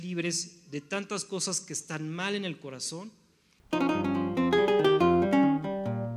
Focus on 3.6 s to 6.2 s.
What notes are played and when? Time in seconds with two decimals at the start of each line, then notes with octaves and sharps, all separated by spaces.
3.73 F3 D#4
3.80 C#4
3.89 D#4
3.94 G2
4.04 C#4
4.15 F3
4.37 F2 C4
4.53 G#4
4.58 G3
4.68 G#4
4.79 D#3
4.84 G4
5.00 F2 F4
5.22 G3
5.33 C#4
5.43 D#3
5.64 G3
5.86 A#2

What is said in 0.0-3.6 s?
libres de tantas cosas que están mal en el corazón